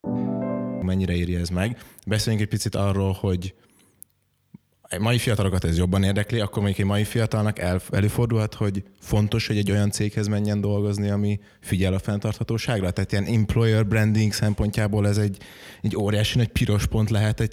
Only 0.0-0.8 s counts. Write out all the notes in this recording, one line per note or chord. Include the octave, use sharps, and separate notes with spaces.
B2 G3 B3 D4
E5
C5
D5